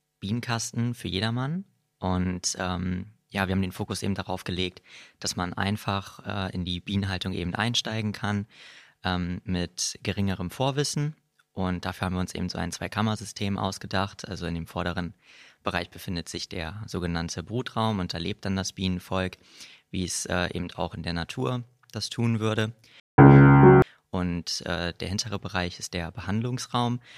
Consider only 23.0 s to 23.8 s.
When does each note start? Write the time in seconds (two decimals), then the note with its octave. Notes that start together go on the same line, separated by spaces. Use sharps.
23.18 C#2
23.63 F#3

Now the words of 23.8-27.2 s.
Und äh, der hintere Bereich ist der Behandlungsraum